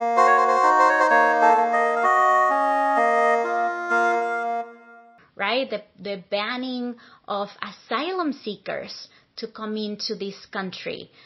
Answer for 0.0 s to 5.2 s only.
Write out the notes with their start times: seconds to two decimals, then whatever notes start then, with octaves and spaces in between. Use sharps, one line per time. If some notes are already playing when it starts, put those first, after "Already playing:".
Already playing: A#3
0.17 F#4 C5
0.27 C#5
0.37 C5
0.48 C5
0.63 D#4
0.79 C5
0.89 C#5
1.00 C5
1.10 A#3 C#5
1.42 A4
1.57 A#3
1.73 D#5
1.96 F5
2.03 F#4 D#5
2.50 C#4
2.97 A#3
3.44 F4
3.90 A#3 F5
4.21 F5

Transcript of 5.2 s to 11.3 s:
right? The, the banning of asylum seekers to come into this country,